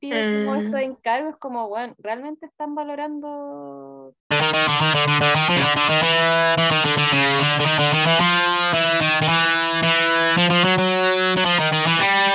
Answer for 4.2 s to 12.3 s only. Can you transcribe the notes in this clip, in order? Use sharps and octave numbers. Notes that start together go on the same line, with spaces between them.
D3
D#3
D#3
D3
D#3
D3
D3
D3
D#3
F3
C#3
D3
D3
D#3
E3
E3
D#3
D3
D3
C#3
D3
D3
D#3
D3
D#3
E3
F3
E3
D#3
D#3
E3
E3
F3
F3
F#3
F#3
F#3
F3
D#3
D#3
E3
G3